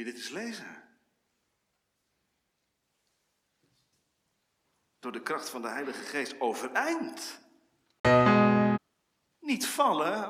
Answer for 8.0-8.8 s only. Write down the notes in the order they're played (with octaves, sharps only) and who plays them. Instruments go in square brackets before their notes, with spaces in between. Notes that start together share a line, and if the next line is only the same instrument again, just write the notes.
[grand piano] B2 D#5
G#3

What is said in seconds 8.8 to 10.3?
Niet vallen,